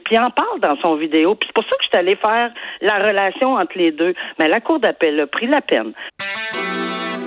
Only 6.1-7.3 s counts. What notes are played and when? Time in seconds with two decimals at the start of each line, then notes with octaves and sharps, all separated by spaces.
6.20 G3
6.36 A3
6.53 F#3 A3 B3 E4 G4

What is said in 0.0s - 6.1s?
Puis en parle dans son vidéo. Puis c'est pour ça que je suis allée faire la relation entre les deux. Mais la cour d'appel a pris la peine